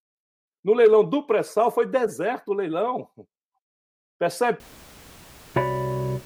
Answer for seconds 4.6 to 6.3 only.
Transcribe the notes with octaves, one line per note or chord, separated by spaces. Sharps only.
C2 F#4 C#5 D5 B5